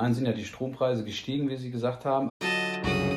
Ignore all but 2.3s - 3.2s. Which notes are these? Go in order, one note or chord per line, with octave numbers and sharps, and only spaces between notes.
D3 F#3 F4 D#5 A5
C2 F#2 C#3 F#4 D#6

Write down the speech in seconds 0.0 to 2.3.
einen sind ja die Strompreise gestiegen, wie Sie gesagt haben,